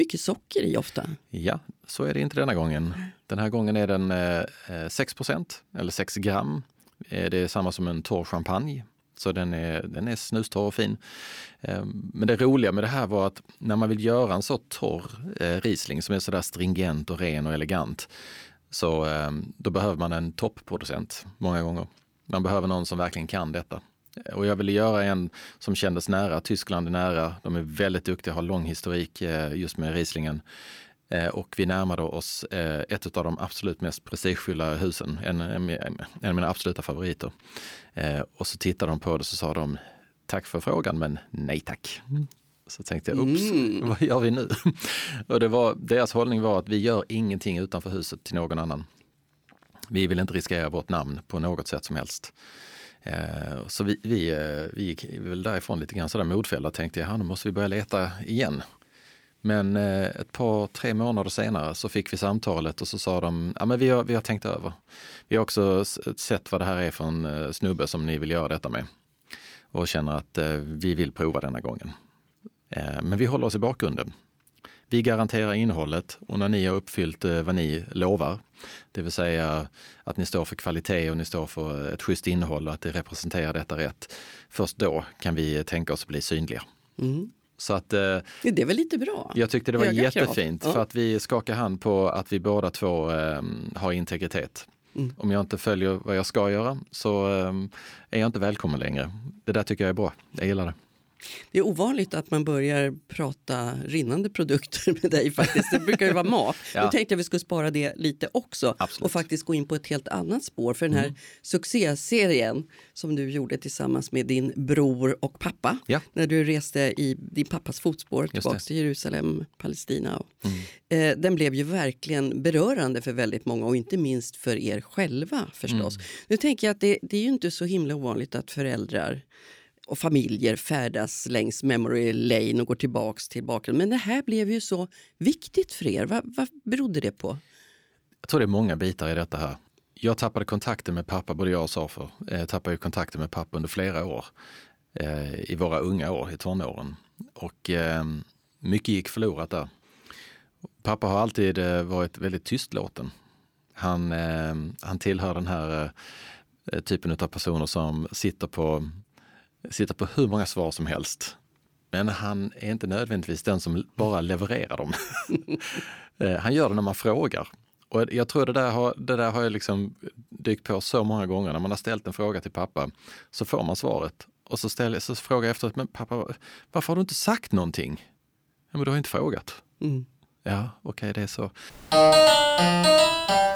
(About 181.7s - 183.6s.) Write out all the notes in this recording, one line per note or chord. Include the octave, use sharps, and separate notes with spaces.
D#3
D#4
D4
F3
D#4
E4
G3